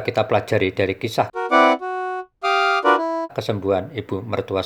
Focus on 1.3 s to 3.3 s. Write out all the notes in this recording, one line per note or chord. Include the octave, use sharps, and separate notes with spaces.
F#4 A#4
C4 E4 B4 D5 F#5 D6
F#4
G4 F5 D6 D#6 F6
D4 F4 F#4 A#4 B4 D5
E4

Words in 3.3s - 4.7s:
kesembuhan ibu mertua